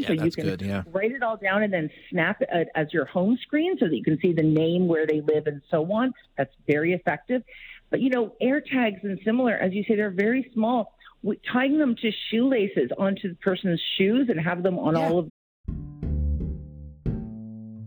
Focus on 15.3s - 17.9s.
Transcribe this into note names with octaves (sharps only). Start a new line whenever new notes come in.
D3
D2
D2
A2